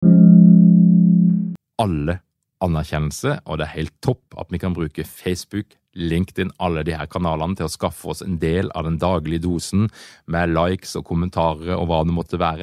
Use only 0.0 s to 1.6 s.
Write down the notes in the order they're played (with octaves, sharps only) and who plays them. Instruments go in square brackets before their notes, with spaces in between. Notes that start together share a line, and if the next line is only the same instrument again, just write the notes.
[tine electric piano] F3 G#3 C#4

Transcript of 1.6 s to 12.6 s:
alle anerkjennelse, og det er helt topp at vi kan bruke Facebook, LinkedIn, alle de her kanalene til å skaffe oss en del av den daglige dosen med likes og kommentarer og hva det måtte være.